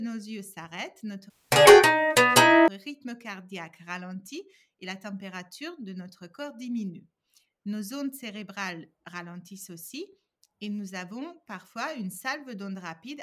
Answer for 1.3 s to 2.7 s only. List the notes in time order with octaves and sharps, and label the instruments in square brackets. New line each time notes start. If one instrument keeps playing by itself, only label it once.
[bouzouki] D3 G#4
F#4 G#4 A4 G5
D#4
B3
D#4 E4